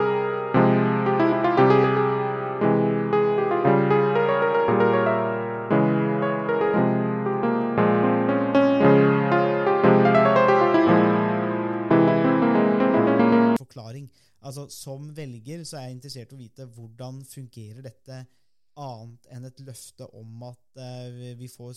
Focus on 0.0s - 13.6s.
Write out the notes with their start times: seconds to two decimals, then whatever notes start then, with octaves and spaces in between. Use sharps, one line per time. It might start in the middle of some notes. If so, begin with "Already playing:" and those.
Already playing: C3 G3 G#4 A#4
0.54 C3 F3 G#3
1.06 G4
1.20 E4
1.32 E4
1.44 F4
1.57 C3 G3 G4
1.70 G#4
1.84 G#4
1.97 G#4
2.61 C3 E3 G#3
3.13 G#4
3.38 G4
3.51 F4
3.64 C#3 G3 F4
3.90 G#4
4.15 A#4
4.29 C#5
4.42 A#4
4.54 A#4
4.68 A#2 G3 G#4
4.80 A#4
4.93 C#5
5.06 E5
5.70 C#3 E3 G#3
6.22 C#5
6.49 A#4
6.61 G#4
6.74 C3 F3 G#3
7.26 G4
7.43 A#3
7.77 A#2 F3 G#3
8.03 C4
8.29 C#4
8.55 C#4
8.80 C#3 F3 G#3
9.32 F4
9.67 G4
9.83 C3 F3 G#3
10.05 F5
10.15 E5
10.25 C#5
10.36 C5
10.48 G4
10.61 F4
10.74 E4
10.87 A#2 F3 G#3
11.90 C3 E3 G#3 E4
12.08 E4
12.24 C4
12.42 A#3
12.55 G#3
12.80 C4
12.94 A#2 G#3 E4
13.07 C#4
13.19 A#3
13.32 A#3